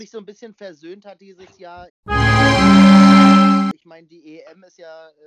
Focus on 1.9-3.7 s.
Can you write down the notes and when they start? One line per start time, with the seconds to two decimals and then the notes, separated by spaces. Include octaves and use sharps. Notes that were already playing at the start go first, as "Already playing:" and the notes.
2.08 C#2 A2 C#4 G#4 G5 C6
2.60 G3 E6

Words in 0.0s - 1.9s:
mich so ein bisschen versöhnt hat dieses Jahr?